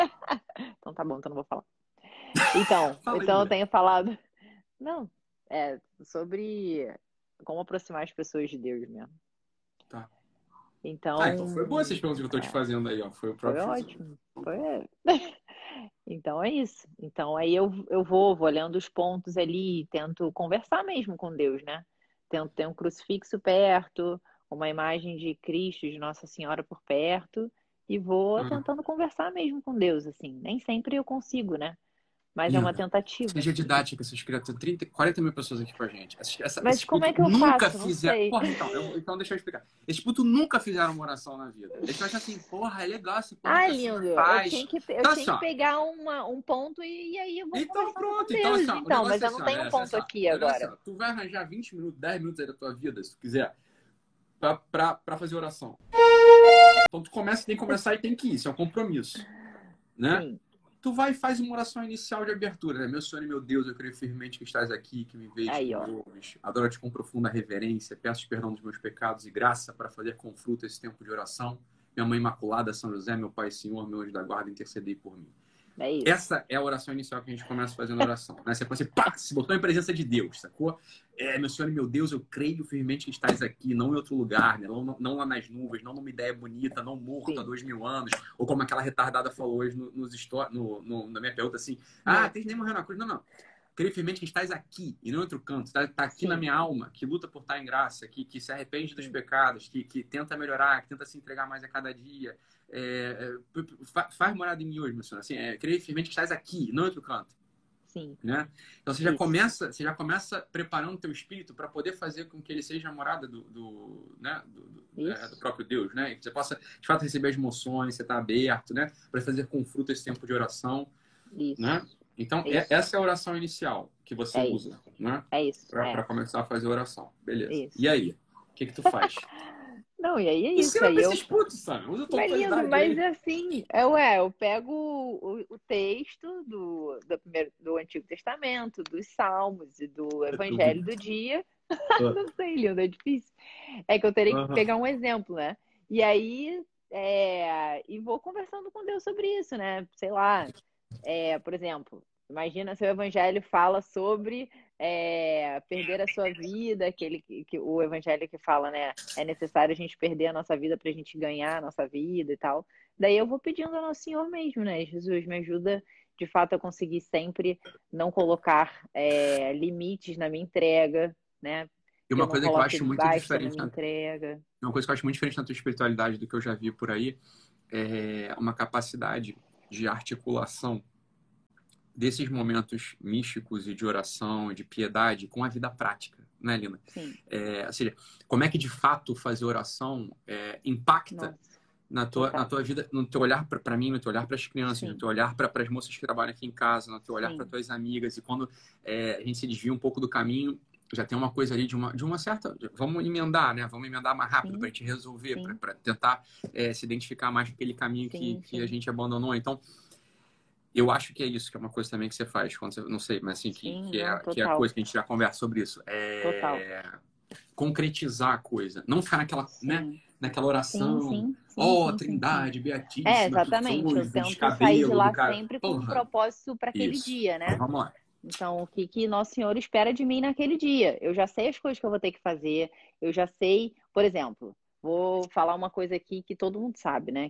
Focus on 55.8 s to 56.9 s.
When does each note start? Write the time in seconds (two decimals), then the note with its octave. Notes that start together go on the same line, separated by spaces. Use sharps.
55.97 A#4
56.47 F5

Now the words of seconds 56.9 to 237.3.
Então tu começa, tem que começar e tem que ir, isso é um compromisso. Né? Sim, Tu vai e faz uma oração inicial de abertura, né? Meu Senhor e meu Deus, eu creio firmemente que estás aqui, que me vês, Aí. Adoro-te com profunda reverência, peço perdão dos meus pecados e graça para fazer com fruto esse tempo de oração. Minha Mãe Imaculada, São José, meu Pai Senhor, meu anjo da guarda, intercedei por mim. É. Essa é a oração inicial que a gente começa fazendo a oração. Né? Você, você pá, se botou em presença de Deus, sacou? É, meu Senhor e meu Deus, eu creio firmemente que estás aqui, não em outro lugar, né? não, não lá nas nuvens, não numa ideia bonita, não morto Sim. há dois mil anos, ou como aquela retardada falou hoje no, nos no, no- na minha pergunta assim: ah, Cristo nem morreu na cruz. Não, não. Creio firmemente que estás aqui e não em outro canto, está tá aqui Sim. na minha alma, que luta por estar em graça, que, que se arrepende dos Sim. pecados, que, que tenta melhorar, que tenta se entregar mais a cada dia, é, é, fa- faz morada em mim hoje, meu Senhor. Assim, é, creio firmemente que estás aqui, não em outro canto. Sim, Né? Então você já começa, você já começa preparando o teu espírito para poder fazer com que ele seja a morada do, do, né? do, do- é, do próprio Deus, né? E que você possa de fato receber as emoções, você está aberto, né? Para fazer com fruto esse tempo de oração, isso. né? Então Isso. é- essa é a oração inicial que você É usa, né? É isso. Para é. começar a fazer oração, beleza? Isso. E aí, o que que tu faz? Não, e aí é isso. Ensina Aí pra eu... esses putos, sabe? Usa a tua autoridade mas aí. assim, é, ué, eu pego o, o- texto do, do, primeiro, do Antigo Testamento, dos Salmos e do Evangelho do dia. Não sei, lindo, é difícil. É que eu teria Aham. que pegar um exemplo, né? E aí, é, e vou conversando com Deus sobre isso, né? Sei lá, é, por exemplo, imagina se o Evangelho fala sobre é, perder a sua vida, aquele que, que- o Evangelho que fala, né? É necessário a gente perder a nossa vida para a gente ganhar a nossa vida e tal. Daí eu vou pedindo ao Nosso Senhor mesmo, né? Jesus, me ajuda de fato a conseguir sempre não colocar é, limites na minha entrega, né? E uma coisa que eu acho muito diferente. me entrega. Uma coisa que eu acho muito diferente na tua espiritualidade do que eu já vi por aí é uma capacidade de articulação desses momentos místicos e de oração e de piedade com a vida prática, né, Lina? Sim. É, ou seja, como é que de fato fazer oração é, impacta Nossa. na tua, Total. na tua vida, no teu olhar para mim, no teu olhar para as crianças, Sim. no teu olhar para as moças que trabalham aqui em casa, no teu olhar para tuas amigas. E quando é, a gente se desvia um pouco do caminho, já tem uma coisa ali de uma, de uma certa. Vamos emendar, né? Vamos emendar mais rápido para a gente resolver, para tentar é, se identificar mais com aquele caminho que, Sim, que sim. a gente abandonou. Então, eu acho que é isso, que é uma coisa também que você faz, quando você, não sei, mas assim, que, Sim, que, é, não, que é a coisa que a gente já conversa sobre isso. É Total. concretizar a coisa. Não ficar naquela, né, naquela oração. Sim, Ó, sim, Trindade, Beatíssima. É, que exatamente. Eu tento sair de lá sempre com um propósito para aquele Isso. dia, né? Vamos lá. Então, o que, que Nosso Senhor espera de mim naquele dia? Eu já sei as coisas que eu vou ter que fazer, eu já sei, por exemplo, vou falar uma coisa aqui que todo mundo sabe, né?